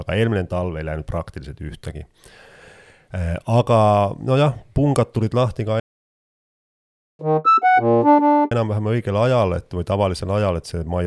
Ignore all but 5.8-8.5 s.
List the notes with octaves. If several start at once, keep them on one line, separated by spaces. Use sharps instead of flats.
D#3
E6
F#5
A#2
D4
D4